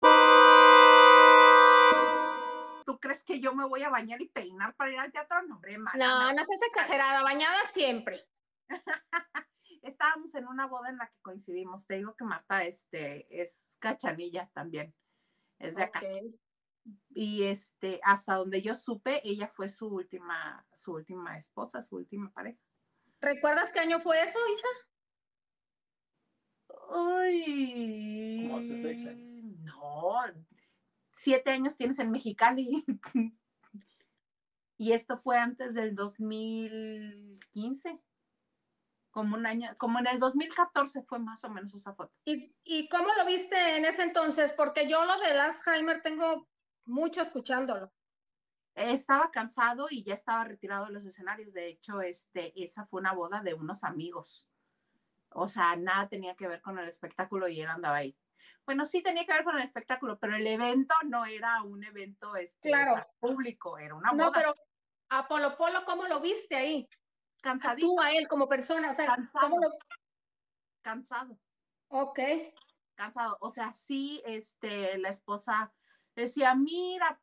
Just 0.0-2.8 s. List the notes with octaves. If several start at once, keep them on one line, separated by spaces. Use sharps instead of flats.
D#4 B4 C5 B5 D6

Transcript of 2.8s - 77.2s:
¿tú crees que yo me voy a bañar y peinar para ir al teatro? No, hombre, No, no seas exagerada, bañada siempre. Estábamos en una boda en la que coincidimos. Te digo que Marta este, es cachanilla también. Es de acá y este, hasta donde yo supe, ella fue su última, su última esposa, su última pareja. ¿Recuerdas qué año fue eso, Isa? Ay. ¿Cómo hace seis años? No, siete años tienes en Mexicali. y esto fue antes del 2015 como un año, como en el 2014 fue más o menos esa foto. ¿Y, ¿Y, cómo lo viste en ese entonces? Porque yo lo de Alzheimer tengo mucho escuchándolo. Estaba cansado y ya estaba retirado de los escenarios. De hecho, este, esa fue una boda de unos amigos. O sea, nada tenía que ver con el espectáculo y él andaba ahí. Bueno, sí tenía que ver con el espectáculo, pero el evento no era un evento este, público, era una boda. No, pero Apolo Polo, ¿cómo lo viste ahí? Cansadito. Tú a él como persona, o sea, cansado. Cansado. Ok. Cansado. O sea, sí, este, la esposa decía, mira,